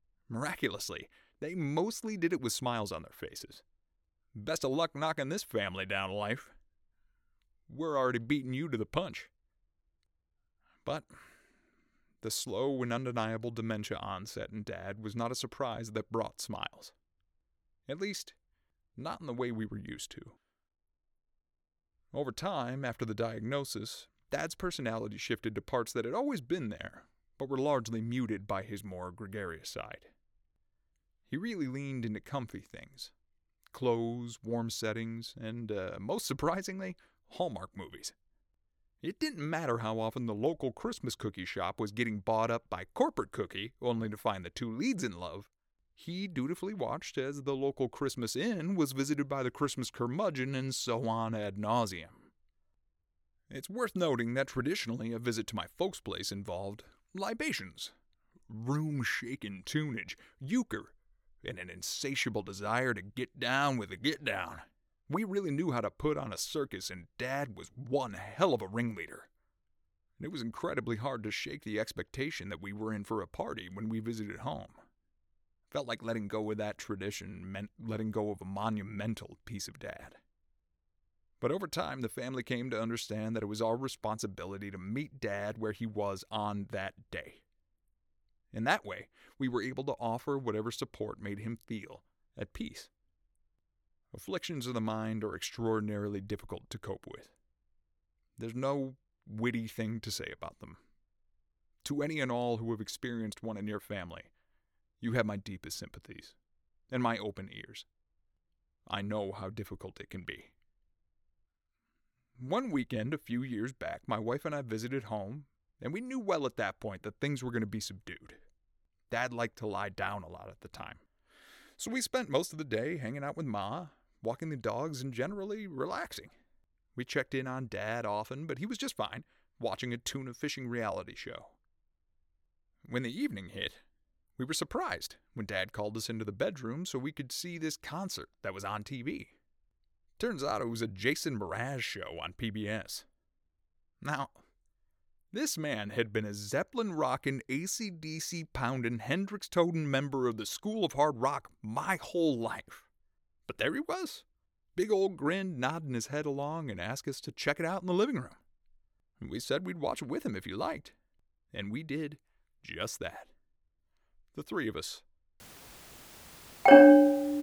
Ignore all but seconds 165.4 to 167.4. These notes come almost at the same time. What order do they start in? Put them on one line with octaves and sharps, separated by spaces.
G5 C#5 D4